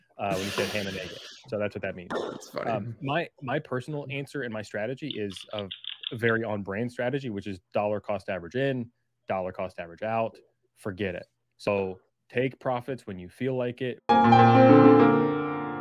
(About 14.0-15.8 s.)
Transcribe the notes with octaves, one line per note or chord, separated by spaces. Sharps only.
A#3 G#5
A#2
G5
A#2
C4
D3
D3
A#3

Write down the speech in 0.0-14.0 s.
uh, when he said ham and egg. So that's what that means. Um, my my personal answer and my strategy is a very on brand strategy, which is dollar cost average in, dollar cost average out. Forget it. So take profits when you feel like it.